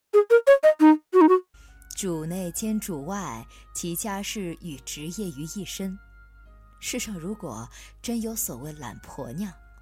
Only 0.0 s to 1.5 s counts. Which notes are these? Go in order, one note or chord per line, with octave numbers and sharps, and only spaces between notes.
G#4
A#4
C#5
D#5
D#4
F#4
D#4
F#4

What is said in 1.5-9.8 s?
主内兼主外，集家事与职业于一身。世上如果真有所谓懒婆娘，